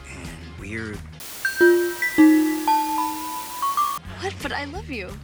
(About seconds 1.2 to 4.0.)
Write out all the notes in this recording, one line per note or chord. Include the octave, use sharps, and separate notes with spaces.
G6
F4
B6
D#4
A5
B5
C#6
D6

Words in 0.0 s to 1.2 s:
and weird.